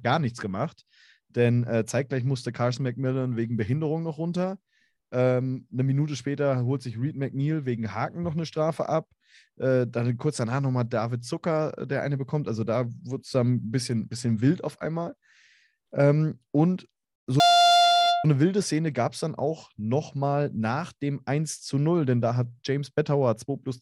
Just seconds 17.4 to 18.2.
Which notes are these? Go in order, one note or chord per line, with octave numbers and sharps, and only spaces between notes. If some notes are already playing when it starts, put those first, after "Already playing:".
Already playing: F5